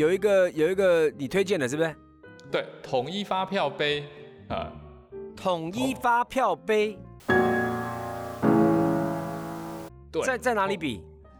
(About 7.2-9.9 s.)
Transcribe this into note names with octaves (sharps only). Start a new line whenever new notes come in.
F2 A#2 F#4 G#6
C#2 A2 C#3 E3 C#4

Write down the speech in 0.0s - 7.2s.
有一个有一个你推荐的，是不是？对，统一发票杯啊。统一发票杯。